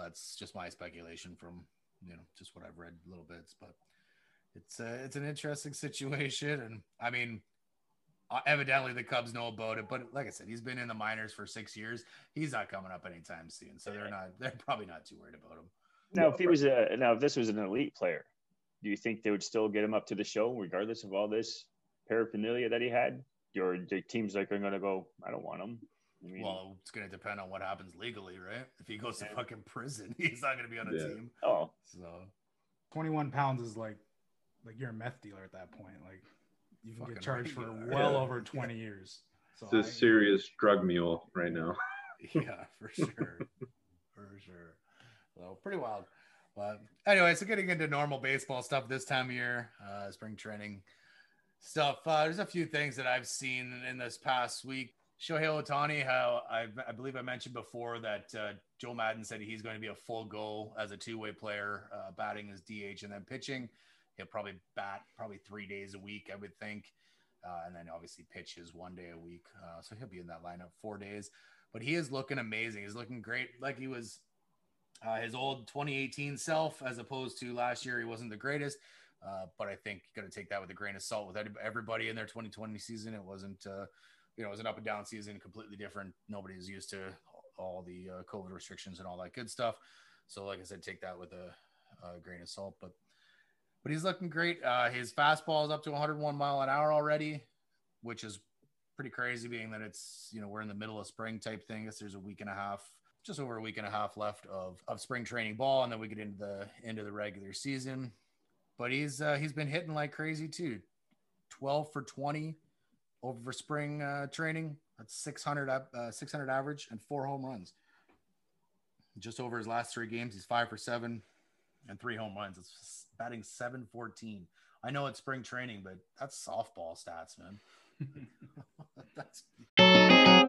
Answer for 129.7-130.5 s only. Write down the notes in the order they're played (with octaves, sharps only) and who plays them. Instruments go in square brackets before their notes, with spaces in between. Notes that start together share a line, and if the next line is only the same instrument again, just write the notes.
[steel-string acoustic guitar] F#3 [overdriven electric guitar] A4
[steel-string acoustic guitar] D#4
[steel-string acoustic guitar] C4 [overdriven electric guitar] G#4
[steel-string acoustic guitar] F#3 [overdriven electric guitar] G#4